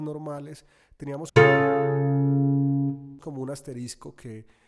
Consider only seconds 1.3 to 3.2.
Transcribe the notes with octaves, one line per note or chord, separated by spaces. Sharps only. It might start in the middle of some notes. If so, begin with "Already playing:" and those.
C#3 F4 A4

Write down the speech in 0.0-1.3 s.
normales teníamos